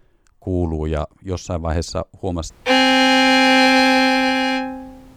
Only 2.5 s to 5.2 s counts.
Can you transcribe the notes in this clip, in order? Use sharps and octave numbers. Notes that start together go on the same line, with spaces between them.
C4 G#5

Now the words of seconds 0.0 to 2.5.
kuuluu. Ja jossain vaiheessa huomasi